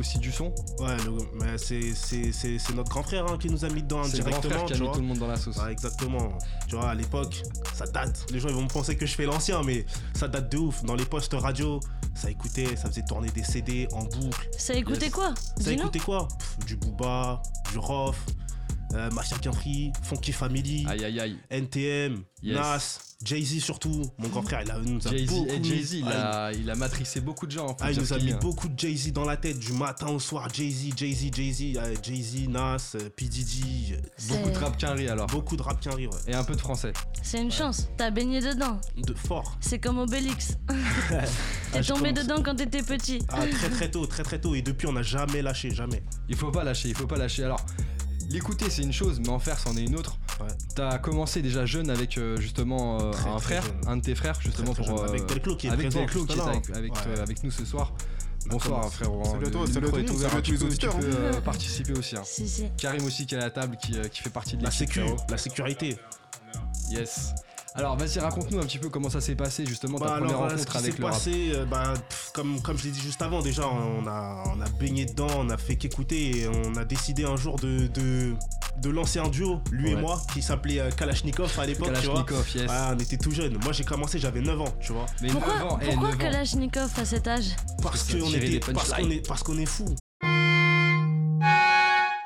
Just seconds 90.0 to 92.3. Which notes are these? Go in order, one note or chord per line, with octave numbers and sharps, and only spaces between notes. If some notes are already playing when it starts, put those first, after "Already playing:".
D#3 F4
F#4 G#5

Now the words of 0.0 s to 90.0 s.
aussi du son. Ouais, le- mais c'est- c'est c'est- c'est notre grand frère hein, qui nous a mis dedans C'est le grand directement, frère qui a mis vois. tout le monde dans la sauce. Ouais, exactement. Tu vois, à l'époque, ça date. Les gens ils vont me penser que je fais l'ancien, mais ça date de ouf. Dans les postes radio, ça écoutait, ça faisait tourner des CD en boucle. Ça écoutait Yes. quoi? Ça écoutait quoi? Pff, Du Booba, du Rof, euh, Mafia Funky Family, Aïe aïe aïe. NTM, Yes. Nas, Jay-Z surtout. Mon grand frère, il a, nous a Jay-Z, beaucoup mis- Jay-Z, il, Ah, a, il a matrixé beaucoup de gens. faut ah, il nous a mis a. beaucoup de Jay-Z dans la tête, du matin au soir. Jay-Z, Jay-Z, Jay-Z, euh, Jay-Z, Nas, euh, P. Diddy, Beaucoup de rap qu'un alors. beaucoup de rap qui arrive, ouais. Et un peu de français. C'est une chance. T'as baigné dedans. De fort. C'est comme Obélix. Ah, T'es j'ai tombé dedans quand t'étais petit. Ah, très très tôt, très très tôt. Et depuis, on n'a jamais lâché, jamais. Il faut pas lâcher, il faut pas lâcher. Alors, l'écouter c'est une chose, mais en faire c'en est une autre. Ouais. T'as commencé déjà jeune avec euh, justement euh, Très, un très frère, jeune. un de tes frères justement Très, très pour jeune. Avec euh, Delclos qui est avec présent Delclos juste qui est là. avec, avec, Ouais. euh, avec nous ce soir. On Bonsoir frérot. Salut à toi, Le salut à tout est le monde, ouvert, salut à tu tous les peux- auditeurs, Tu peux hein. euh, participer aussi. hein. Si, si. Karim aussi qui est à la table, qui, euh, qui fait partie de La l'équipe. sécu, frérot. la sécurité. Yes. Alors vas-y raconte-nous un petit peu comment ça s'est passé justement ta Bah première alors, euh, ce rencontre qui avec s'est le rap. passé, euh, bah, pff, comme, comme je l'ai dit juste avant, déjà, on a, on a baigné dedans, on a fait qu'écouter et on a décidé un jour de, de, de lancer un duo, lui Ouais. et moi, qui s'appelait euh, Kalachnikov à l'époque, tu vois. Kalachnikov, yes. Ouais, on était tout jeunes. Moi, j'ai commencé, j'avais 9 ans, tu vois. Mais 9 ans, Pourquoi, eh, pourquoi 9 ans. Kalachnikov à cet âge? Parce qu'on était, parce qu'on est, parce qu'on est fou.